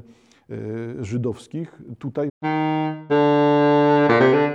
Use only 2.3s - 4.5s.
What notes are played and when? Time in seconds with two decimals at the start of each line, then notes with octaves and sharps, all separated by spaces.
2.43 D#3
3.11 D3
4.09 A#2
4.20 C3
4.33 D3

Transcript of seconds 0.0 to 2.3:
e, żydowskich. Tutaj